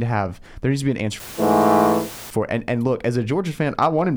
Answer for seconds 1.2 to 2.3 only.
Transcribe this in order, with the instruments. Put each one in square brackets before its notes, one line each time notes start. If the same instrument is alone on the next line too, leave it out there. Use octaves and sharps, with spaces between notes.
[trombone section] G#2 E3 A3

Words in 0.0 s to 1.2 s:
to have there needs to be an answer